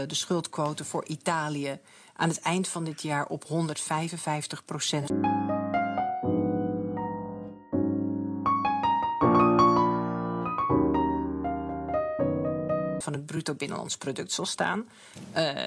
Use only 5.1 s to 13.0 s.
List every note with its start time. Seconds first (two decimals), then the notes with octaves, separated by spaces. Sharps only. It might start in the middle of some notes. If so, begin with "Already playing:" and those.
Already playing: G#2 F#3 C#4
5.24 G#5
5.49 D#5
5.74 F5
5.98 F#5
6.23 A#1 G#2 F#3 B3
6.97 A#5
7.72 G#2 F#3 C#4
8.46 C#6
8.65 G#5
8.83 A#5
9.03 A#5
9.21 A#1 A#2 F3 A#3 C#6
9.35 C#6
9.40 D#6
9.59 C#6
9.76 B5
10.45 D#6
10.58 C#6
10.69 D#2 D#3 F#3 C#4 B5
10.94 A#5
11.44 F5
11.69 F5
11.88 F5
11.94 D#5
12.19 F#1 F#2 D#3 F#3 B3 C#5
12.44 D#5
12.69 D#5